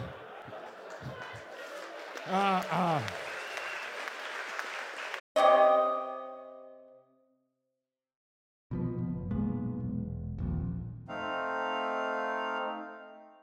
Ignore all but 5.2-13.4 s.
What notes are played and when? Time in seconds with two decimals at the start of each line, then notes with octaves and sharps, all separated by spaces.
5.36 C3 G4 C#5 D#5
8.71 B2 F3 B3
8.98 F#1
9.31 B1 A#2 G#3 B3
9.80 E1
10.38 D#1 A#1 F2
11.08 A3 C4 D#4 F5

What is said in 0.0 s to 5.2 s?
А, а.